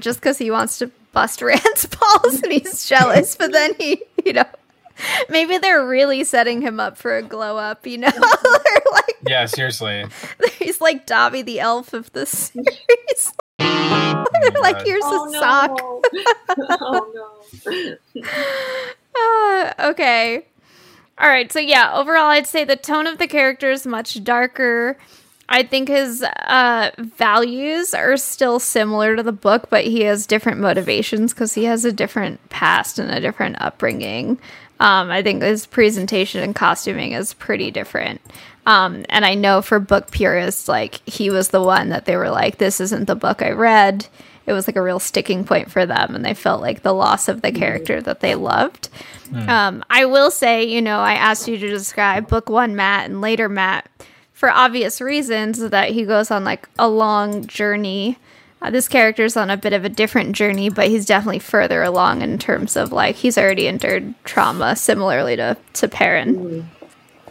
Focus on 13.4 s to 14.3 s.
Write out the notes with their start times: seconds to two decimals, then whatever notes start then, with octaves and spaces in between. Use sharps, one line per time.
13.61 D#3 F3 D4
13.91 G#3 C#4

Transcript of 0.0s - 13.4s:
just because he wants to bust Rand's balls and he's jealous, but then he, you know, maybe they're really setting him up for a glow up, you know? like Yeah, seriously. he's like Dobby the elf of the series.